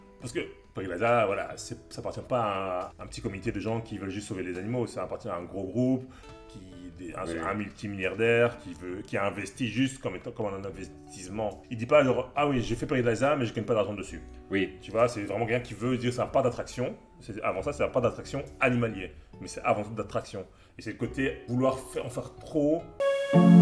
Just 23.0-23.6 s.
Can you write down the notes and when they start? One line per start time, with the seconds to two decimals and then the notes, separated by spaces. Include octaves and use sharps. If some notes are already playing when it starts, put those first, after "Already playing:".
Already playing: C#5
23.33 F3 A3 C#4